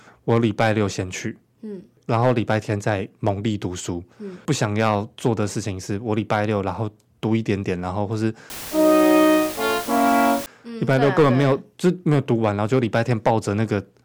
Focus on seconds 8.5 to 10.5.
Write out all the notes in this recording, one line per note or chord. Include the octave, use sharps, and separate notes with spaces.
F#3 D#4 D#5
A3 C#4 F4
A#3 C#4 E4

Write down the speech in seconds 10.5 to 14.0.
礼拜六根本没有就没有读完，然后就礼拜天抱着那个